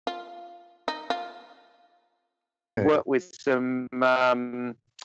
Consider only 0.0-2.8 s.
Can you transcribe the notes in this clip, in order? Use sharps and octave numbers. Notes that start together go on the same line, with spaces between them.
F4
D#4
F4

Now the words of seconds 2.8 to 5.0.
you've worked with some um,